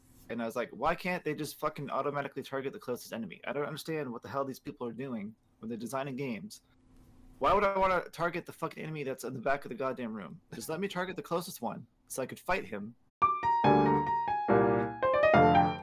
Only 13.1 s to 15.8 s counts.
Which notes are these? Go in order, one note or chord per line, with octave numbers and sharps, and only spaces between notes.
D6
A#5
D2 D3 G3 A#3 G#5
A#5
A#5
G#5
C2 A#2 G3 A#3
C5
D5
D#5
F1 F2 D3 F3 F5
G5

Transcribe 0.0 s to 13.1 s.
And I was like, why can't they just fucking automatically target the closest enemy? I don't understand what the hell these people are doing when they're designing games. Why would I want to target the fucking enemy that's in the back of the goddamn room? Just let me target the closest one so I could fight him